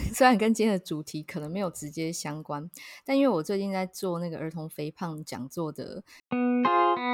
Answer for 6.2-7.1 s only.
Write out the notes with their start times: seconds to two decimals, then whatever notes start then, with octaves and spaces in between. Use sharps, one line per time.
6.32 B3
6.65 F4 G#4 C5
6.97 B3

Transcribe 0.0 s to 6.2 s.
虽然跟今天的主题可能没有直接相关，但因为我最近在做那个儿童肥胖讲座的